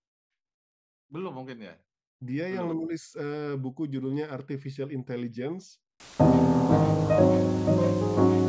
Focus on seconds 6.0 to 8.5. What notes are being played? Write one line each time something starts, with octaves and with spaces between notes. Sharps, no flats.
E1 E2 C3 D#5
A1 G#2 D#3
D#5
G#2 F#3 C4 C#5
A1 G#2 F#3 D#5
C5
C#5
G#4
G#2 F#3 C#4 F#4